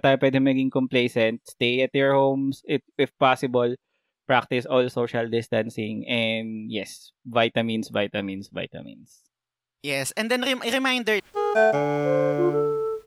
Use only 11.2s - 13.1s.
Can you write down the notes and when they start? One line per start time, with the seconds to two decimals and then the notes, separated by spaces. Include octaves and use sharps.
11.36 G#4 A#4
11.55 A3 F#5
11.73 D3 G#5
12.04 C5
12.38 F4
12.52 A4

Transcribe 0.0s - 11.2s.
tayo pwede maging complacent. Stay at your homes if, if possible. Practice all social distancing and yes, vitamins, vitamins, vitamins. Yes, and then rem- reminder